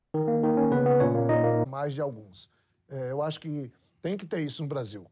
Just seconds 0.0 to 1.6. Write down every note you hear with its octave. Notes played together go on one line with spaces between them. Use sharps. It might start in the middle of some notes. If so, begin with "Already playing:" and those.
D#3
A#3
D#3
C#4
C#3 B3 B4
B3
A#2 C#4 C#5
A#3
A#2 D#4 D#5
A#3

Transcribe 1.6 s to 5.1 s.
mais de alguns. É, eu acho que tem que ter isso no Brasil: